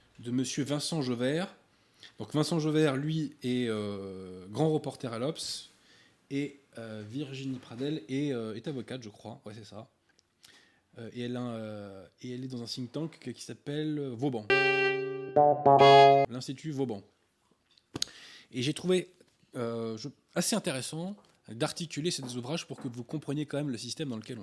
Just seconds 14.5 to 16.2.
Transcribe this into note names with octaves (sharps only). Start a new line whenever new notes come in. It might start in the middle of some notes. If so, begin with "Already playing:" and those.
Already playing: C#3 G4
D3
C#3
C#3 G#4